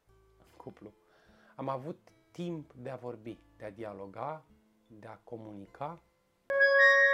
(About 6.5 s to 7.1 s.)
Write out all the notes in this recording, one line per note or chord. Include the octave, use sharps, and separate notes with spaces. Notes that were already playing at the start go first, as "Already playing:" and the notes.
Already playing: C#5
G#6
A#6